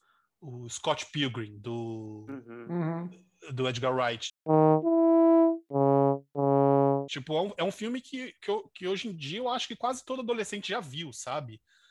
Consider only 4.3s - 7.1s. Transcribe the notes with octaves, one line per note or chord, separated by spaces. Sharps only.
D#3
E4
C#3
C#3